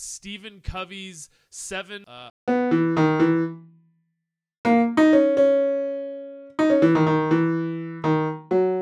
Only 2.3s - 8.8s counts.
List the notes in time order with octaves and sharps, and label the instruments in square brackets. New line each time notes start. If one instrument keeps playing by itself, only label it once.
[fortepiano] B3
E3
D#3
E3
A#3
D#4
C#4
C#4
D#4
C#4
E3
D#3
D#3
E3
D#3
F#3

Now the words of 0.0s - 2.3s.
Stephen Covey's seven uh,